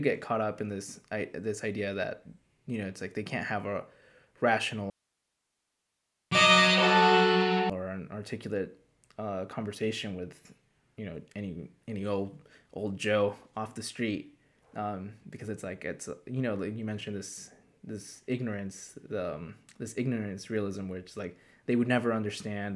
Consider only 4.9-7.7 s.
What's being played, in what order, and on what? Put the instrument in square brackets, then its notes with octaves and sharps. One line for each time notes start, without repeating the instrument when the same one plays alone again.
[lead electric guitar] F#3 [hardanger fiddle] D#5 D6
[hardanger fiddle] F#4 A4